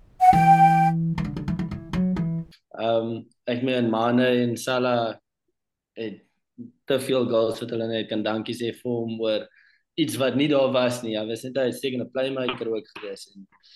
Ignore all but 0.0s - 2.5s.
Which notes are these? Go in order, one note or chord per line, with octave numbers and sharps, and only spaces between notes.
F#5
E3 G5
E3
D3
D3
E3
E3
E3
F#3
E3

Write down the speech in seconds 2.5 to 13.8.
Um ek meen Mane en Salah het te veel goals wat hulle net kan dankie sê vir hom oor iets wat nie daar was nie. Hy was net 'n uitstekende playmaker ook gewees en